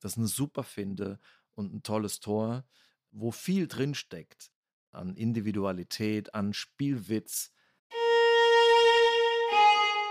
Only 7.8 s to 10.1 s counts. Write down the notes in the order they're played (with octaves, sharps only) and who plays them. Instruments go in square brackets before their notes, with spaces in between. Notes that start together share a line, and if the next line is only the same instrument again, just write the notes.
[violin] A#4
G#4